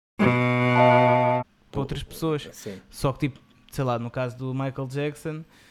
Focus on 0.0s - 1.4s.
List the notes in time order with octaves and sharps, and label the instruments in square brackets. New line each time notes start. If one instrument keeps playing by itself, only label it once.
[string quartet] B2
[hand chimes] D#5 F5 A5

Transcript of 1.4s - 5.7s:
para outras pessoas. Sim. Só que, tipo, sei lá, no caso do Michael Jackson,